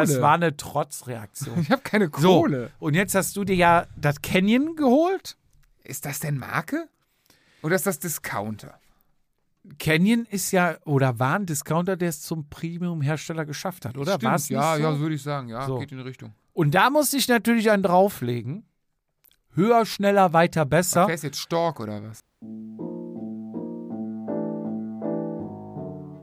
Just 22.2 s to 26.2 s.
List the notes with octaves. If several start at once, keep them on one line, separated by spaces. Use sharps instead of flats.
A2
F3 A#3 D#4
A2
F3 A#3 D#4
A2
E3 A3 D4 G4
A2
E3 A3 D4 G4
G#1
F#2 D3